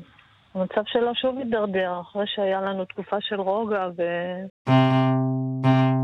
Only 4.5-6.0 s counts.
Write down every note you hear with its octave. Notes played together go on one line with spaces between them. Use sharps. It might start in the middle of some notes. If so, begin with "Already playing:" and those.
C3
C3